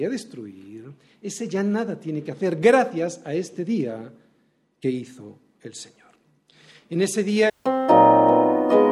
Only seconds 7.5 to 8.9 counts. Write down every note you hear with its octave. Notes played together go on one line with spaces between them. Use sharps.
C4
A#2 F#3 D#4 F4
B3
G#3 B3 D#5 F5